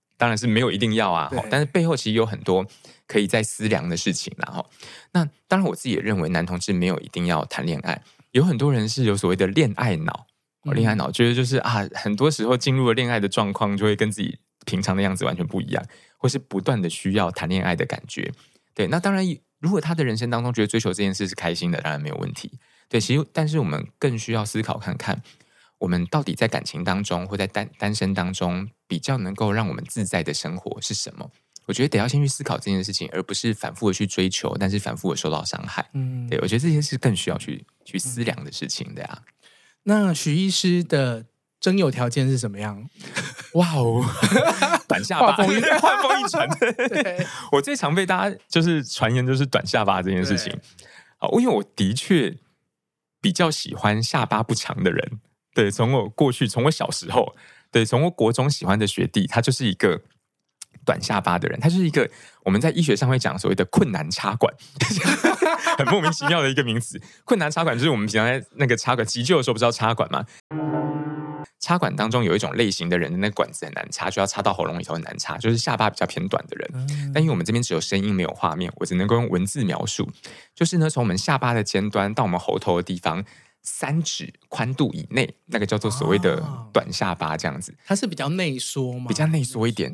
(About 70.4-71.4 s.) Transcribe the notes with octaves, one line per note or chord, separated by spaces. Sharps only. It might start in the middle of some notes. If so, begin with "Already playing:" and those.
D#3
D3
C3
D3